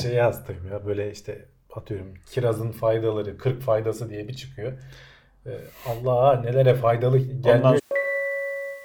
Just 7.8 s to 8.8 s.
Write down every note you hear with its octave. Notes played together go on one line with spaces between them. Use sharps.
C#5 B6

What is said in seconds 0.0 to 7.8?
şeye hastayım ya böyle işte atıyorum kirazın faydaları 40 faydası diye bir çıkıyor. Ee, Allah nelere faydalı gelmiyor Ondan ki.